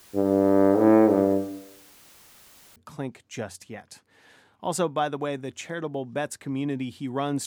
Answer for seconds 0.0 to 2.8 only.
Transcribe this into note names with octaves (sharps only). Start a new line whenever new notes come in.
G2
A2
G2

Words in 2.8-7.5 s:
clink just yet. Also, by the way, the charitable bets community he runs